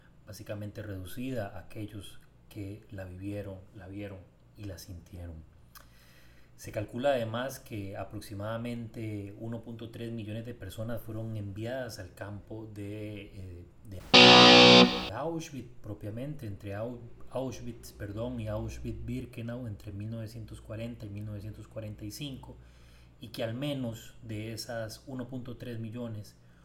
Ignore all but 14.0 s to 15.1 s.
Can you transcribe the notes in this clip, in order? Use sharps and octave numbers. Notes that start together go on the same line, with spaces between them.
F#3 B3